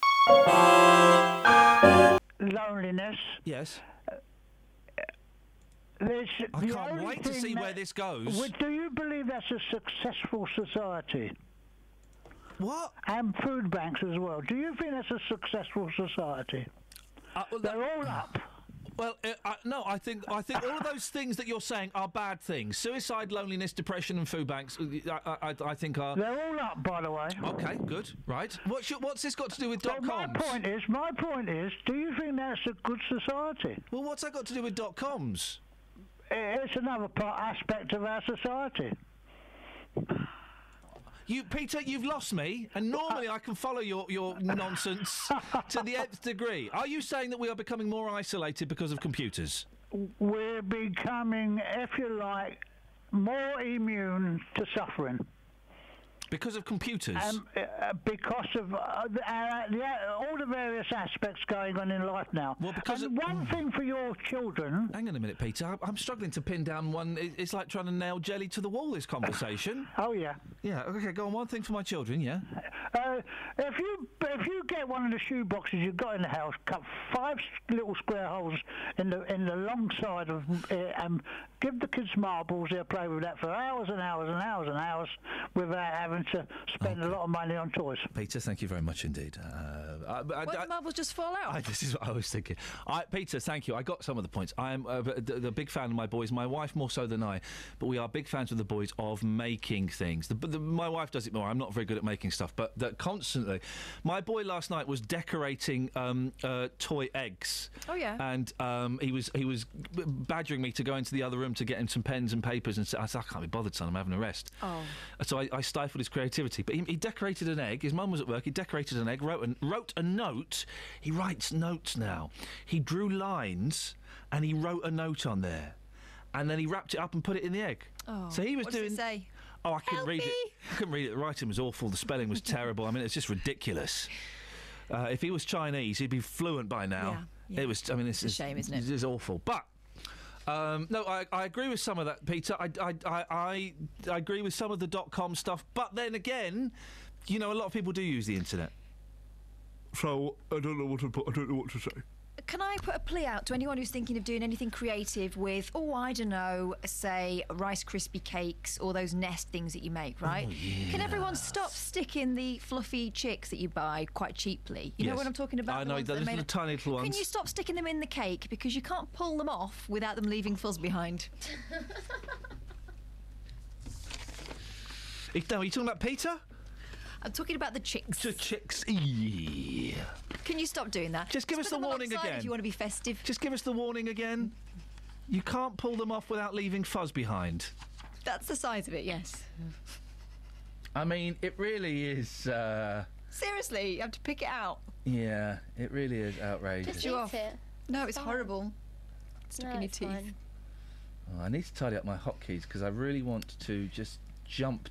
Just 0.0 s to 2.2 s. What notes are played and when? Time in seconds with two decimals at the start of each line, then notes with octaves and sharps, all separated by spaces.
0.03 C#6
0.27 C#5 F5
0.46 F3 E4 G4 C5
1.45 A#3 G#5 D6 F6 G6
1.83 F#2 F4 G4 D5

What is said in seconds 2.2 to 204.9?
loneliness. Yes. Uh, there's I the can't wait to see where this goes. Do you believe that's a successful society? What? And food banks as well. Do you think that's a successful society? Uh, well, They're all up. Well, uh, uh, no, I think I think all of those things that you're saying are bad things. Suicide, loneliness, depression, and food banks. uh, I, I, I think are. They're all up, by the way. Okay, good. Right. What's your, what's this got to do with dot Well, my point is, my point is, do you think that's a good society? Well, what's that got to do with dot coms? It's another part aspect of our society. You, Peter, you've lost me, and normally I can follow your, your nonsense to the nth degree. Are you saying that we are becoming more isolated because of computers? We're becoming, if you like, more immune to suffering. Because of computers? Um, uh, because of uh, the, uh, the, uh, all the various aspects going on in life now. Well, because and one thing for your children. Hang on a minute, Peter. I'm struggling to pin down one. It's like trying to nail jelly to the wall. This conversation. oh yeah. Yeah. Okay. Go on. One thing for my children. Yeah. Uh, if you if you get one of the shoe boxes you've got in the house, cut five little square holes in the in the long side of it, and give the kids marbles. They'll play with that for hours and hours and hours and hours without having to spend a lot of money on toys. Peter, thank you very much indeed. Uh, I, I, Won't I- the marbles just fall out? I, this is what I was thinking. I, Peter, thank you. I got some of the points. I am uh, the, the big fan of my boys. My wife more so than I, but we are big fans of the boys of making things. The, the, my wife does it more. I'm not very good at making stuff, but that constantly. My boy last night was decorating um, uh, toy eggs. Oh, yeah. And um, he was he was badgering me to go into the other room to get him some pens and papers, and I said, I can't be bothered, son. I'm having a rest. Oh. So I, I stifled his creativity. But he, he decorated an egg. His mum was at work. He decorated an egg, wrote, an, wrote a note. He writes notes now. He drew lines and he wrote a note on there. And then he wrapped it up and put it in the egg. Oh. So he was what does doing. it say? Oh, I couldn't Help read me. it. I couldn't read it. The writing was awful. The spelling was terrible. I mean, it's just ridiculous. Uh, if he was Chinese, he'd be fluent by now. Yeah, yeah. It was. I mean, it's, It's a shame, isn't it? It is awful. But um, no, I, I agree with some of that, Peter. I, I, I, I, agree with some of the dot com stuff. But then again, you know, a lot of people do use the internet. So I don't know what to put, I don't know what to say. Can I put a plea out to anyone who's thinking of doing anything creative with, oh, I don't know, say Rice Krispie cakes or those nest things that you make, right? Can everyone stop sticking the fluffy chicks that you buy quite cheaply? You know what I'm talking about? I The know, ones the that are little made of- tiny little ones. Can you stop sticking them in the cake because you can't pull them off without them leaving fuzz behind? Eh, No, are you talking about Peter? I'm talking about the chicks. The chicks. Yeah. Can you stop doing that? Just give us the warning again. If you want to be festive. Just give us the warning again. You can't pull them off without leaving fuzz behind. That's the size of it, yes. I mean, it really is. Uh, Seriously, you have to pick it out. yeah, it really is outrageous. Piss you off. No, it's horrible. Stuck in your teeth. Oh, I need to tidy up my hotkeys because I really want to just jump